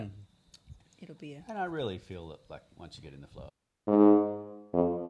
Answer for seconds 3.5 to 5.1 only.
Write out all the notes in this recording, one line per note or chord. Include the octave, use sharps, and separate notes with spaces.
G#2
F2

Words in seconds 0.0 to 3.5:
but it'll be a And I really feel that, like, once you get in the flow,